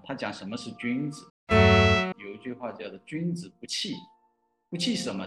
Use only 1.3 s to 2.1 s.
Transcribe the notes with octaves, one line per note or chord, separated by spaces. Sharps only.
E2 G2 F#3 A3 E5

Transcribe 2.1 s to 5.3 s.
有一句话叫做“君子不器”，不器什么？